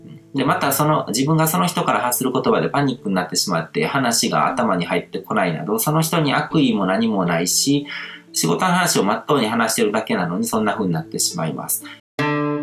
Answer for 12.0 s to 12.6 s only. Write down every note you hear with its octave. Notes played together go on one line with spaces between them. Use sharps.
D3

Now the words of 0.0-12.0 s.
で、またその、自分がその人から発する言葉でパニックになってしまって話が頭に入ってこないなど、その人に悪意も何もないし、仕事の話をまっとうに話してるだけなのにそんな風になってしまいます。